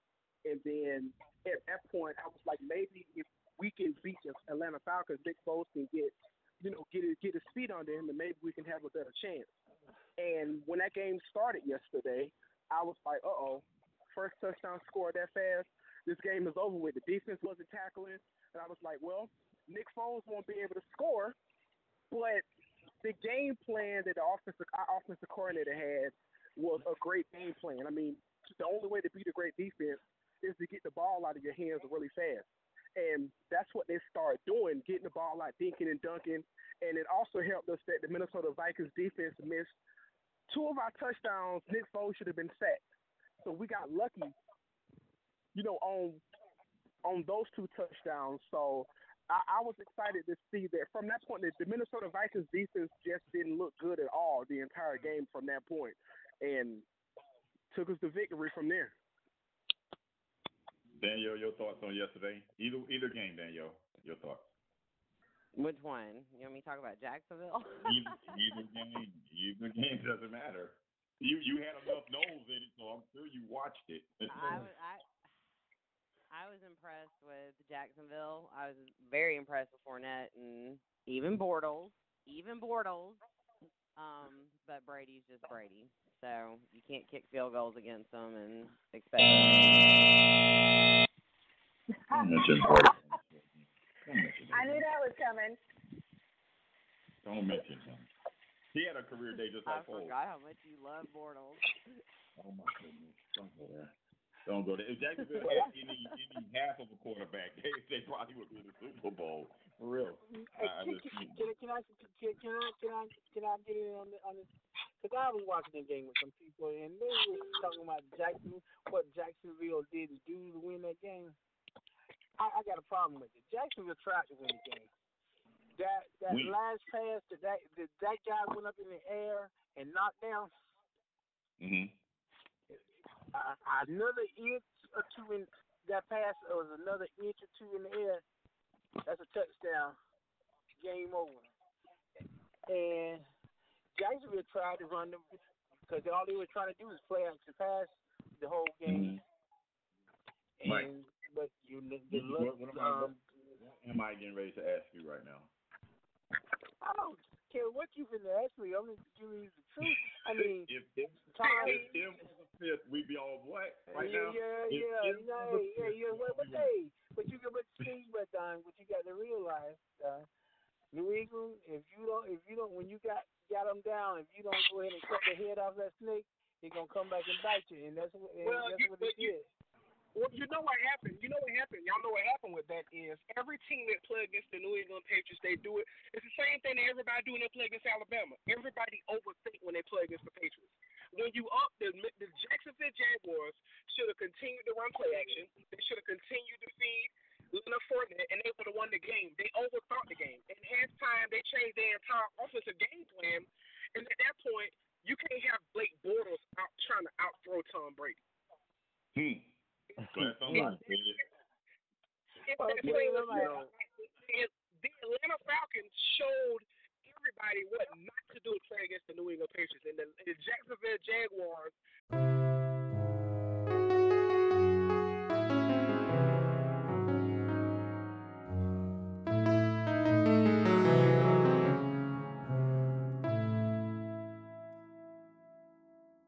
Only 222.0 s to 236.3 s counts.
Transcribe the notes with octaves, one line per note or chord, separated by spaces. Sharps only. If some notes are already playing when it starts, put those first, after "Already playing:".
C3 E4
G#2
G#4
F#4
F#4
G#4
F#4
F#2 F#4
G#4
A2 E4
C#4
C4
G#3
C3 E3
E3
G#2 F#3
C#4
D#4
F#2
A2 E4
E4
D#4
A2 D#4
A3
G#3
F#3
C3 E3
E3
E3
F#3
C4
C#3 C#4
C3
A2 E4